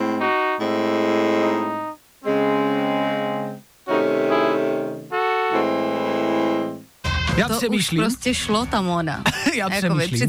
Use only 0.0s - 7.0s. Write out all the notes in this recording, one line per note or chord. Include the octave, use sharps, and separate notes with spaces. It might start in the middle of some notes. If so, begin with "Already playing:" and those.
Already playing: A2 G#3 C4
D#4 F#4
A2 G#3 C4
D#4
C#3 G#3 C4
C3 D#3 A3 C#4 D#4 F#4
E4 G#4
F#4 A4
A2 E3 G#3 C4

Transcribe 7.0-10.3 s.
Já to přemýšlím. už prostě šlo ta moda. Já Jakoby přemýšlím.